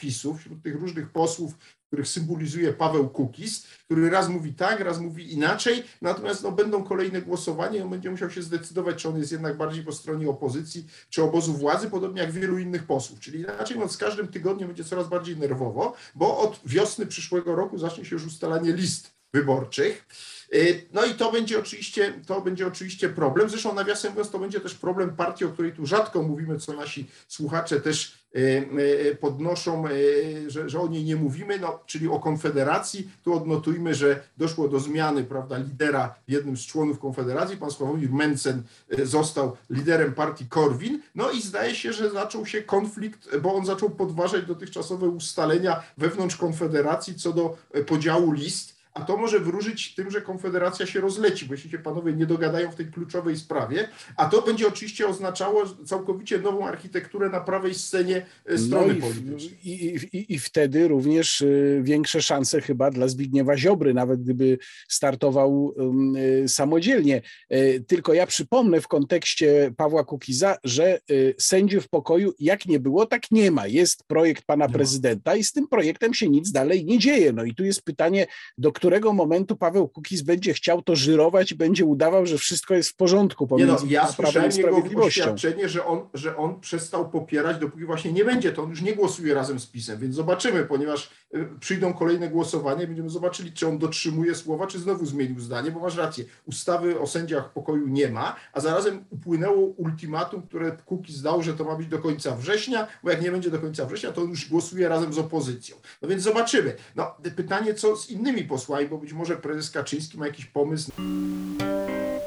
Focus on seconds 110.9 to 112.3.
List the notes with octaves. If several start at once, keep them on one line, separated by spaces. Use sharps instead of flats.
F#3 D4
G3 D5
C4 D#4 C5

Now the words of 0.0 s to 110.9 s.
PiSu, wśród tych różnych posłów, których symbolizuje Paweł Kukis, który raz mówi tak, raz mówi inaczej, natomiast no, będą kolejne głosowania i on będzie musiał się zdecydować, czy on jest jednak bardziej po stronie opozycji, czy obozu władzy, podobnie jak wielu innych posłów. Czyli inaczej mówiąc, z każdym tygodniem będzie coraz bardziej nerwowo, bo od wiosny przyszłego roku zacznie się już ustalanie list wyborczych. Y, no i to będzie oczywiście, to będzie oczywiście problem. Zresztą nawiasem mówiąc, to będzie też problem partii, o której tu rzadko mówimy, co nasi słuchacze też podnoszą, że, że o niej nie mówimy, no, czyli o Konfederacji. Tu odnotujmy, że doszło do zmiany prawda, lidera jednym z członów Konfederacji. Pan Sławomir Mencen został liderem partii Korwin. No i zdaje się, że zaczął się konflikt, bo on zaczął podważać dotychczasowe ustalenia wewnątrz Konfederacji co do podziału list a to może wróżyć tym, że Konfederacja się rozleci, bo jeśli się panowie nie dogadają w tej kluczowej sprawie, a to będzie oczywiście oznaczało całkowicie nową architekturę na prawej scenie e, strony no politycznej. I, i, I wtedy również e, większe szanse chyba dla Zbigniewa Ziobry, nawet gdyby startował e, samodzielnie. Tylko ja przypomnę w kontekście Pawła Kukiza, że sędziów pokoju jak nie było, tak nie ma. Jest projekt pana prezydenta i z tym projektem się nic dalej nie dzieje. No i tu jest pytanie, do którego momentu Paweł Kukiz będzie chciał to żyrować i będzie udawał, że wszystko jest w porządku pomiędzy nie no, ja Prawem i Sprawiedliwością. oświadczenie, że on, że on przestał popierać, dopóki właśnie nie będzie, to on już nie głosuje razem z PiSem, więc zobaczymy, ponieważ y, przyjdą kolejne głosowania, będziemy zobaczyli, czy on dotrzymuje słowa, czy znowu zmienił zdanie, bo masz rację, ustawy o sędziach pokoju nie ma, a zarazem upłynęło ultimatum, które Kukiz dał, że to ma być do końca września, bo jak nie będzie do końca września, to on już głosuje razem z opozycją. No więc zobaczymy. No, pytanie, co z innymi posłami, posłami, bo być może prezes Kaczyński ma jakiś pomysł